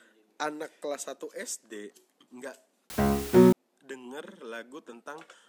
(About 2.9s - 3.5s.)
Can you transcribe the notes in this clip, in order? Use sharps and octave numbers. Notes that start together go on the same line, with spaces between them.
C#2
B2 F#3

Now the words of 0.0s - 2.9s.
anak kelas 1 SD nggak